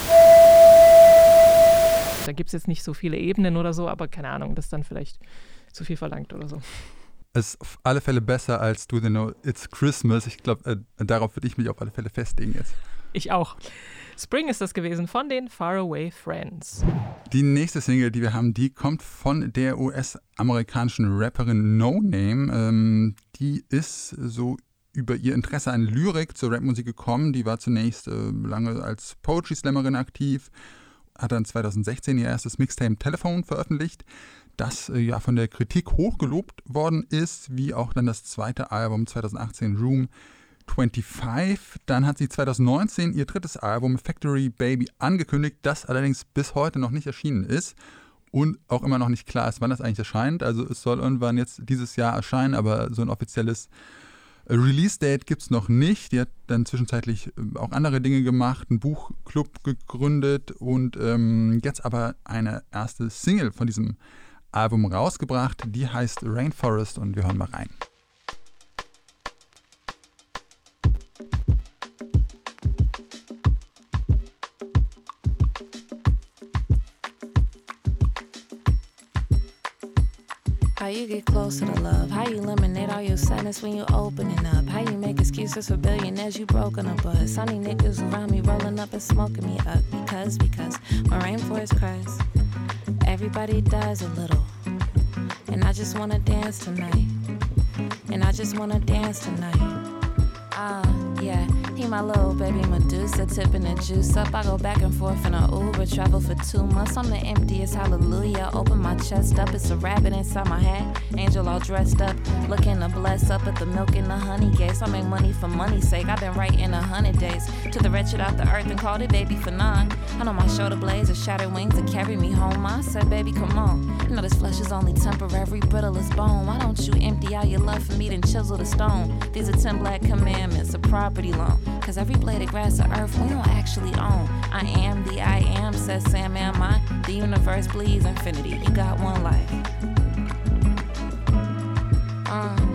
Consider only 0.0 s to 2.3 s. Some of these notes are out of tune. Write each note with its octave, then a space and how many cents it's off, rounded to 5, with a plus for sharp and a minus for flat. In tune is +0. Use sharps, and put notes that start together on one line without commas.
E5 +15